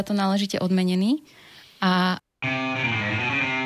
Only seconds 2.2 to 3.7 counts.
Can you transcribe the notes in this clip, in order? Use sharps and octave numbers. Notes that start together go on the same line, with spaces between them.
C3
C3
A#2
A2
G#2
A2
B2
C#3
C3